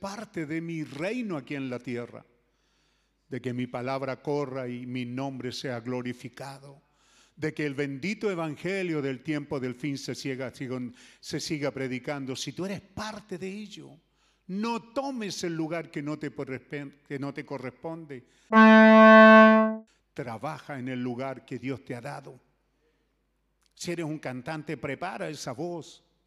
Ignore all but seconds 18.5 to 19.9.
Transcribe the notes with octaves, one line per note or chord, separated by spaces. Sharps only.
A3